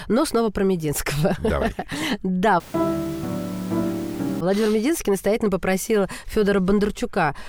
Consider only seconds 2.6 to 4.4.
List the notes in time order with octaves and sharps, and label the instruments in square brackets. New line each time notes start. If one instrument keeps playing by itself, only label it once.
[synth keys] D#2 D3 G3 [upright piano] E4
[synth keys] A2 F#3 B3 D4
[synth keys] A2 F#3 A#3 D4 G4 [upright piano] E4
[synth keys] C3 D#3 G3 A#3 C#4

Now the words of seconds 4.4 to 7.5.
Владимир Мединский настоятельно попросил Федора Бондарчука